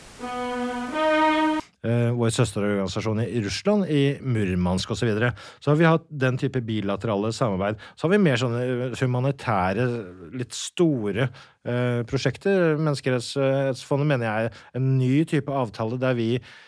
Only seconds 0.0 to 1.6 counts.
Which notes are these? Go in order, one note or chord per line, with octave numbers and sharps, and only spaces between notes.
B3
D#4